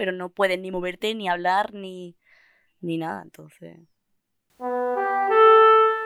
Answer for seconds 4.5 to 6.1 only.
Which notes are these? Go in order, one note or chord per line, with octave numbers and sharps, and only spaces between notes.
B3
G4
A4